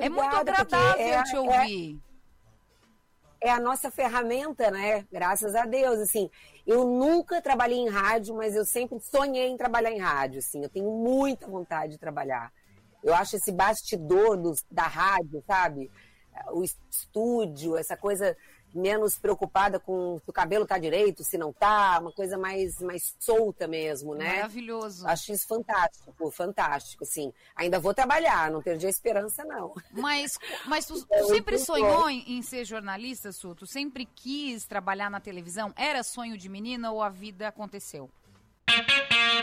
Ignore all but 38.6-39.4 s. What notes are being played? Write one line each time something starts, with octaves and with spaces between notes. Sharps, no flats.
A#3
C#4
A#3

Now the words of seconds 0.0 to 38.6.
É muito agradável é, te ouvir. É é a nossa ferramenta, né? Graças a Deus, assim. Eu nunca trabalhei em rádio, mas eu sempre sonhei em trabalhar em rádio, assim. Eu tenho muita vontade de trabalhar. Eu acho esse bastidor do, da rádio, sabe? O estúdio, essa coisa menos preocupada com se o cabelo tá direito, se não tá, uma coisa mais, mais solta mesmo, né? Maravilhoso. Acho isso fantástico, fantástico, sim. Ainda vou trabalhar, não perdi a esperança, não. Mas, mas tu, tu sempre sonhou em, em, ser jornalista, Su? Tu sempre quis trabalhar na televisão? Era sonho de menina ou a vida aconteceu?